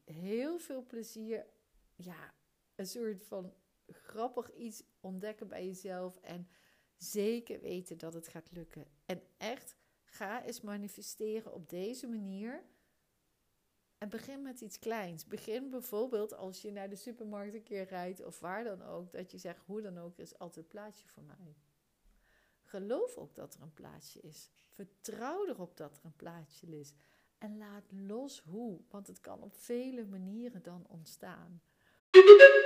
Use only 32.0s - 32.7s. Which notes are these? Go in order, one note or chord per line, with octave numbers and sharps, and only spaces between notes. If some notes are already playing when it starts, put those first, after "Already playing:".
F#4
G#4
C#5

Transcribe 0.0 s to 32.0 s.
Heel veel plezier, ja, een soort van grappig iets ontdekken bij jezelf en zeker weten dat het gaat lukken. En echt Ga eens manifesteren op deze manier. En begin met iets kleins. Begin bijvoorbeeld als je naar de supermarkt een keer rijdt of waar dan ook, dat je zegt: hoe dan ook, er is altijd een plaatsje voor mij. Geloof ook dat er een plaatsje is. Vertrouw erop dat er een plaatsje is. En laat los hoe, want het kan op vele manieren dan ontstaan